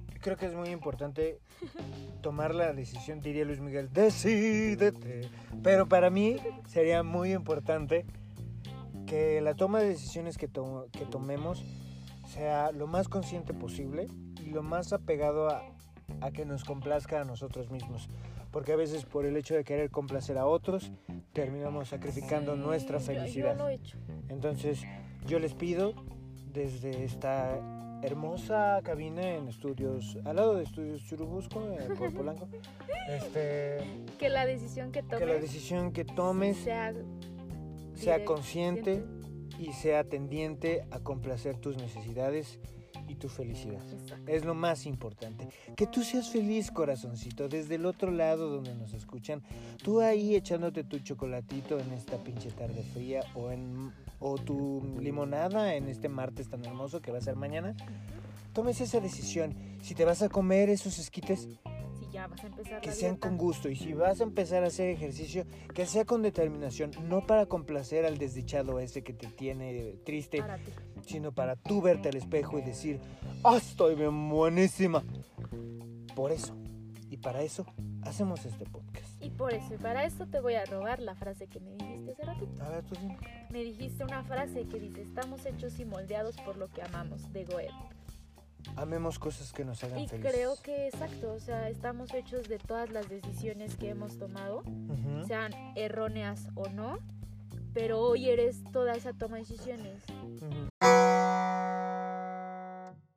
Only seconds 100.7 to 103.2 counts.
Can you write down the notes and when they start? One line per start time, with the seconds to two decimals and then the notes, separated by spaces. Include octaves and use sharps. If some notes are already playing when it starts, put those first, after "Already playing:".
100.82 F#3 B4 C#6 D6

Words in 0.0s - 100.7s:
Creo que es muy importante tomar la decisión, diría Luis Miguel, decídete. Pero para mí sería muy importante que la toma de decisiones que, to- que tomemos sea lo más consciente posible y lo más apegado a, a que nos complazca a nosotros mismos. Porque a veces por el hecho de querer complacer a otros, terminamos sacrificando Sí, nuestra felicidad. Yo, lo he hecho. Entonces, yo les pido desde esta hermosa cabina en estudios, al lado de estudios Churubusco, por Polanco, este, Que la decisión que tomes que la decisión que tomes sea, sea consciente y sea tendiente a complacer tus necesidades y tu felicidad. Exacto. Es lo más importante. Que tú seas feliz, corazoncito, desde el otro lado donde nos escuchan. Tú ahí echándote tu chocolatito en esta pinche tarde fría o en o tu limonada en este martes tan hermoso que va a ser mañana. Tomes esa decisión. Si te vas a comer esos esquites, ya vas a empezar que la sean dieta, con gusto. Y si vas a empezar a hacer ejercicio, que sea con determinación. No para complacer al desdichado ese que te tiene triste, para sino para tú verte al espejo y decir, ¡ah, estoy bien buenísima! Por eso, y para eso, hacemos este podcast. Y por eso, y para esto te voy a robar la frase que me dijiste hace ratito. A ver, tú dime. Me dijiste una frase que dice, estamos hechos y moldeados por lo que amamos, de Goethe. Amemos cosas que nos hagan Y felices. creo que exacto, o sea, estamos hechos de todas las decisiones que hemos tomado, sean erróneas o no, pero hoy eres toda esa toma de decisiones.